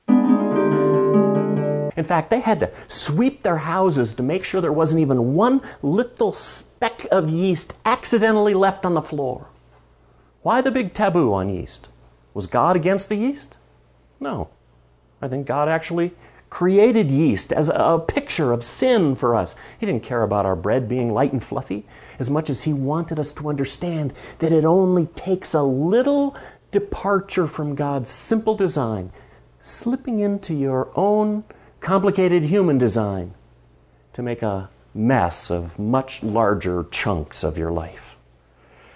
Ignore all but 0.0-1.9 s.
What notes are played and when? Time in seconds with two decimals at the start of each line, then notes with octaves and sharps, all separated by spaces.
0.08 G#3 B3 D4
0.24 G#3 C4 D#4
0.39 F4 G#4
0.51 D3 D#4 G4
0.71 D3 D4 F4
0.93 D3
1.13 G#3
1.35 D3
1.56 D3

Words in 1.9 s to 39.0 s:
In fact, they had to sweep their houses to make sure there wasn't even one little speck of yeast accidentally left on the floor. Why the big taboo on yeast? Was God against the yeast? No. I think God actually created yeast as a picture of sin for us. He didn't care about our bread being light and fluffy as much as He wanted us to understand that it only takes a little departure from God's simple design, slipping into your own complicated human design to make a mess of much larger chunks of your life.